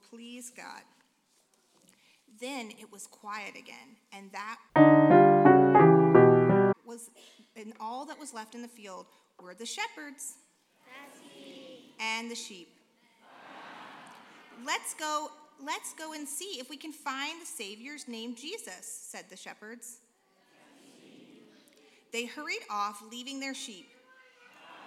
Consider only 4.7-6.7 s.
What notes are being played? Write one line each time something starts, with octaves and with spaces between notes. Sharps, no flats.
D3 D#4
G3 F4
C#3 F#4
G#4
E3 G4
B2 G4
G3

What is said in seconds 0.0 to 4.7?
please God. Then it was quiet again, and that